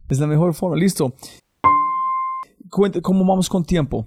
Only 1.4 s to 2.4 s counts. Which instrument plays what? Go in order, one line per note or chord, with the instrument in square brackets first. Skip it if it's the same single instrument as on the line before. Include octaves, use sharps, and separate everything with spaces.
[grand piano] C6